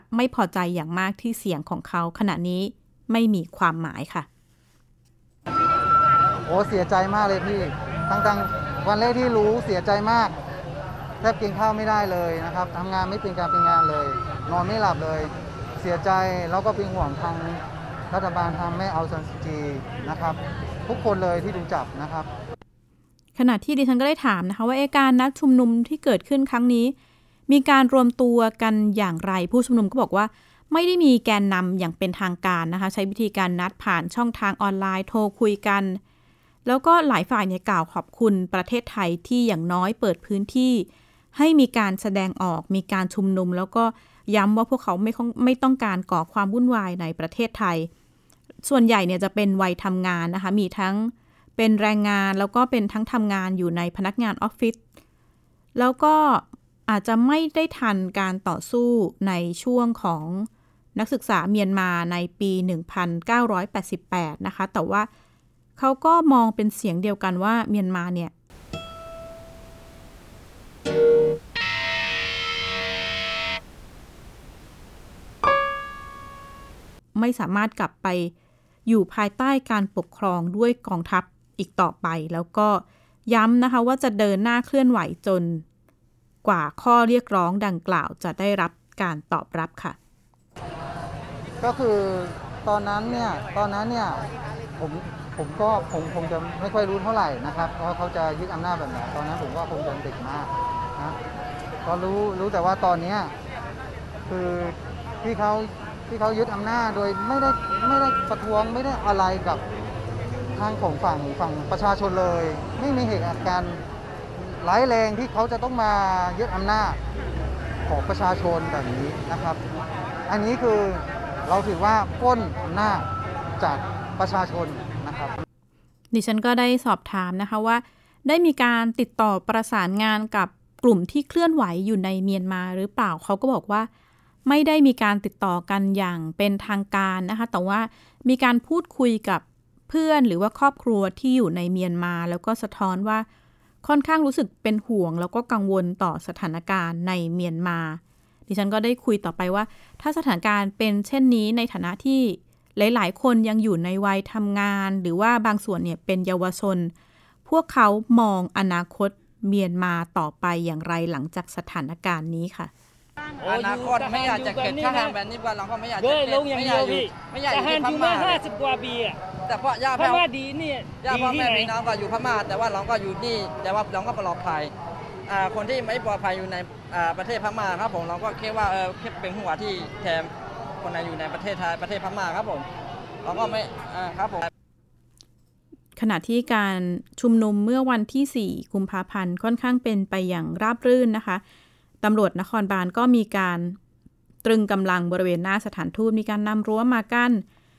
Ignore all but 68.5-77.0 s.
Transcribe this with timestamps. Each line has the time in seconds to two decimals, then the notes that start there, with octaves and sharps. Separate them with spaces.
68.73 E5
70.85 D#3 F#3 A#3 C#4 D4 A#4
71.56 A#4 E5
75.44 C#5 D6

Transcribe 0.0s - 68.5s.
ไม่พอใจอย่างมากที่เสียงของเขาขณะนี้ไม่มีความหมายค่ะโอ้เสียใจมากเลยพี่ตั้งๆวันแรกที่รู้เสียใจมากแทบกินข้าวไม่ได้เลยนะครับทำงานไม่เป็นการเป็นงานเลยนอนไม่หลับเลยเสียใจแล้วก็เป็นห่วงทางรัฐบาลทางแม่เอาซันสจีนะครับทุกคนเลยที่ถูกจับนะครับขณะที่ดิฉันก็ได้ถามนะคะ ว่าเอะการนัดชุมนุมที่เกิดขึ้นครั้งนี้มีการรวมตัวกันอย่างไรผู้ชุมนุมก็บอกว่าไม่ได้มีแกนนำอย่างเป็นทางการนะคะ ใช้วิธีการนัดผ่านช่องทางออนไลน์โทรคุยกันแล้วก็หลายฝ่ายเนี่ยกล่าวขอบคุณประเทศไทยที่อย่างน้อยเปิดพื้นที่ให้มีการแสดงออกมีการชุมนุม แล้วก็ย้ำว่าพวกเขาไม่ไม่ต้องการก่อความวุ่นวายในประเทศไทยส่วนใหญ่เนี่ยจะเป็นวัยทำงานนะคะ มีทั้งเป็นแรงงานแล้วก็เป็นทั้งทำงานอยู่ในพนักงานออฟฟิศแล้วก็อาจจะไม่ได้ทันการต่อสู้ในช่วงของนักศึกษาเมียนมาในปี 1988 นะคะ แต่ว่า เขาก็มองเป็นเสียงเดียวกันว่าเมียนมาเนี่ย